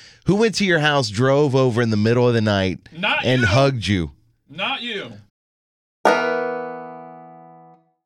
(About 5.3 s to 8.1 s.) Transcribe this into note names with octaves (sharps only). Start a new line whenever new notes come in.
E3 B3 A#4